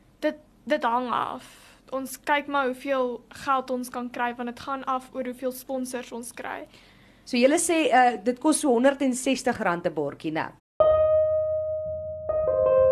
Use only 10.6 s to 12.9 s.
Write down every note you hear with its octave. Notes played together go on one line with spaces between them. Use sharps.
D#5
D#5
C5
C5